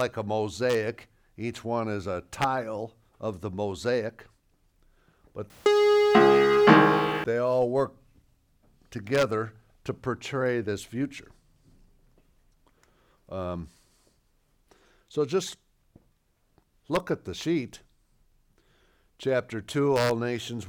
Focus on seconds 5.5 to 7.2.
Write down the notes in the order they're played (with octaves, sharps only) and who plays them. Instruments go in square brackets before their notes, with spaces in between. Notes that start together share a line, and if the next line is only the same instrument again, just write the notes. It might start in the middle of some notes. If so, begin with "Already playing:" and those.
[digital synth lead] G#4
[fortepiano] C#2
C2 D#3 G#3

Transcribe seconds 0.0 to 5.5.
like a mosaic. Each one is a tile of the mosaic, but